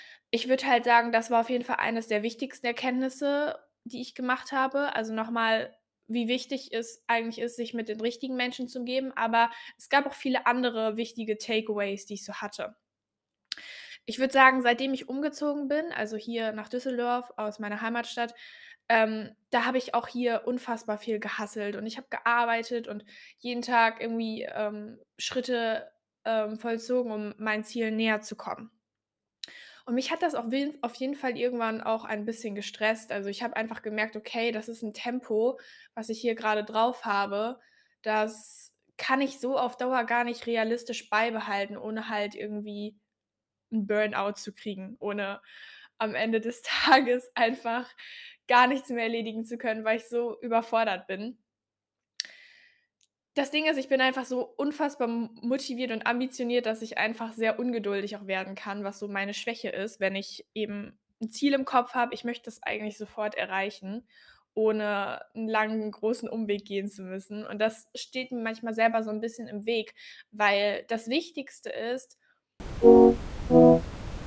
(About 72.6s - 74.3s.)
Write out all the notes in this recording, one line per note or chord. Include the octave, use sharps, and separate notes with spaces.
A#3 C#4 F#4 A#4
E3 B3 E4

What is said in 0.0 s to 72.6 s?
Ich würde halt sagen, das war auf jeden Fall eines der wichtigsten Erkenntnisse, die ich gemacht habe. Also, noch mal, wie wichtig es eigentlich ist, sich mit den richtigen Menschen zu umgeben, aber es gab auch viele andere wichtige Takeaways, die ich so hatte. Ich würde sagen, seitdem ich umgezogen bin, also hier nach Düsseldorf aus meiner Heimatstadt, ähm, da habe ich auch hier unfassbar viel gehustelt und ich habe gearbeitet und jeden Tag irgendwie, ähm, Schritte, ähm, vollzogen, um meinen Zielen näher zu kommen. Und mich hat das auf auf jeden Fall irgendwann auch ein bisschen gestresst. Also, ich habe einfach gemerkt: „Okay, das ist 'n Tempo, was ich hier grade drauf habe. Das kann ich so auf Dauer gar nicht realistisch beibehalten, ohne halt irgendwie 'n Burnout zu kriegen, ohne am Ende des Tages einfach gar nichts mehr erledigen zu können, weil ich so überfordert bin.“ Das Ding ist, ich bin einfach so unfassbar motiviert und ambitioniert, dass ich einfach sehr ungeduldig auch werden kann, was so meine Schwäche ist, wenn ich eben 'n Ziel im Kopf habe, ich möchte das eigentlich sofort erreichen, ohne 'n langen, großen Umweg gehen zu müssen. Und das steht mir manchmal selber so 'n bisschen im Weg, weil das Wichtigste ist,